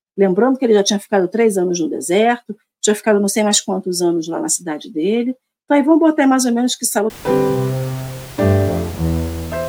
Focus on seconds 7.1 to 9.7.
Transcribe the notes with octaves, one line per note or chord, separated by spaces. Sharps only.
D3 G3 C4 G4 B4
C3
G2 A3 D4 G4 D5
F2
E2
C5 E5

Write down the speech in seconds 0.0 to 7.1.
Lembrando que ele já tinha ficado três anos no deserto, tinha ficado não sei mais quantos anos lá na cidade dele. Então, aí vamos botar mais ou menos que Saulo